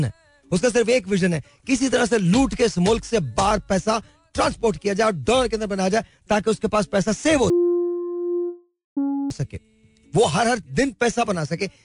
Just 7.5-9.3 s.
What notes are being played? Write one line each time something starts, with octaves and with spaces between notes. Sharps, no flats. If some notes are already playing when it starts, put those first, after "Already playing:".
Already playing: F4
C#4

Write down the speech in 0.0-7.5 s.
है? उसका सिर्फ़ एक विजन है, किसी तरह से लूट के इस मुल्क से बाहर पैसा ट्रांसपोर्ट किया जाए और डॉलर के अंदर बनाया जाए, ताकि उसके पास पैसा सेव हो